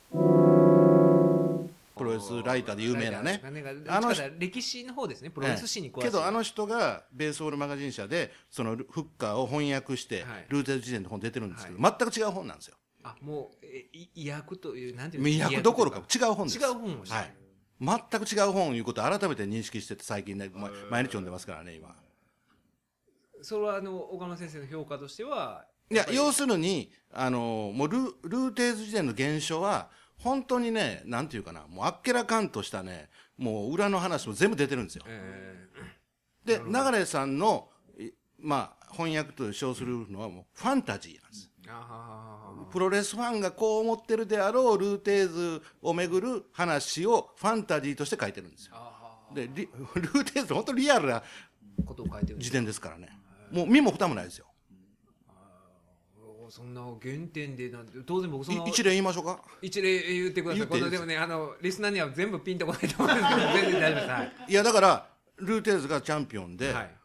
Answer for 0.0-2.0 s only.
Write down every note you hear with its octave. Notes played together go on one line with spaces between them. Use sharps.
D#3 F3 F#3 B3 C#4 E4